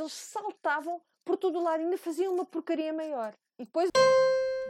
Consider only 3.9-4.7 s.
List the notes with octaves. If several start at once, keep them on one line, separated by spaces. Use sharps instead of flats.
C5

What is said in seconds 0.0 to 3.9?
eles saltavam por todo o lado ainda faziam uma porcaria maior. E depois,